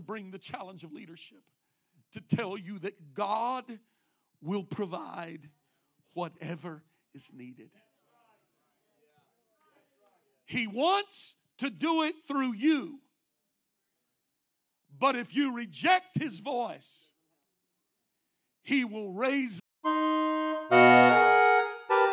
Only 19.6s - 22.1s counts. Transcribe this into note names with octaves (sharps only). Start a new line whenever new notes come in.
D#4 C6
B2 B3 F#4 D#5 F5 F#5
G#4 A#4 F#5
G4 A#4 B4 A5